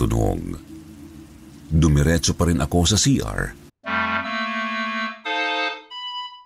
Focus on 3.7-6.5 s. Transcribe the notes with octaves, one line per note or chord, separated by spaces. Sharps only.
F2 G3 A3
A3 A#3 E6
D#4 A4 C5 F5 A5 D#6
B5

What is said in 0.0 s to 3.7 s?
tunog. Dumiretso pa rin ako sa CR